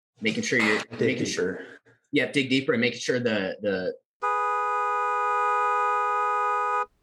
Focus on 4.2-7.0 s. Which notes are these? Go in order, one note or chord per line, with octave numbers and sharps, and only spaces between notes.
G#4 B4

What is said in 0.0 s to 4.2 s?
making sure you're making sure yeah, dig deeper and making sure the the